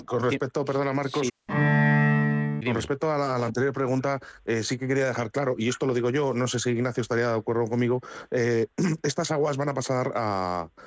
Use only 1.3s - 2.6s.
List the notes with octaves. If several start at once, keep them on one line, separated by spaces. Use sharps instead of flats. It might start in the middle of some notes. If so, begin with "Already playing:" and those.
D3 A3